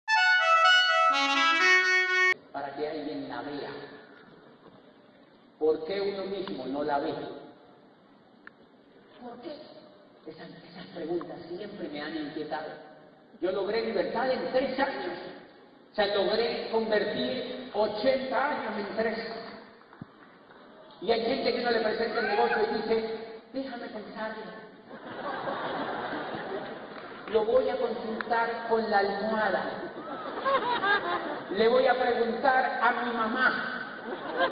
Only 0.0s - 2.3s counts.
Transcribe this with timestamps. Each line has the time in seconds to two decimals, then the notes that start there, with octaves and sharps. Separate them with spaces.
0.08 A5
0.17 F#5
0.40 E5
0.55 E5
0.64 F#5
0.88 E5
1.12 C#4
1.27 C#4
1.35 E4
1.53 E4
1.59 F#4
1.83 F#4
2.07 F#4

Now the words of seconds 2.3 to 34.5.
para que alguien la vea? ¿Por qué uno mismo no la ve? ¿Por qué? Esas, esas preguntas siempre me han inquietado. Yo logré libertad en tres años. O sea, logré convertir 80 años en tres. Y hay gente que no le presenta el negocio y dice, déjame pensarlo. Lo voy a consultar con la almohada. Le voy a preguntar a mi mamá.